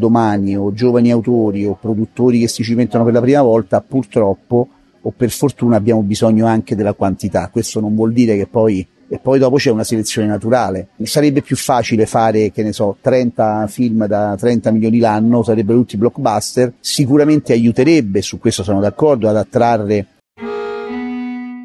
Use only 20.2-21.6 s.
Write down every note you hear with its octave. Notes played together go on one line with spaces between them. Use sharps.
A#3 G#4
B3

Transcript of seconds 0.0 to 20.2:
domani o giovani autori o produttori che si cimentano per la prima volta, purtroppo o per fortuna abbiamo bisogno anche della quantità. Questo non vuol dire che poi e poi dopo c'è una selezione naturale. Sarebbe più facile fare, che ne so, 30 film da 30 milioni l'anno, sarebbero tutti blockbuster, sicuramente aiuterebbe, su questo sono d'accordo, ad attrarre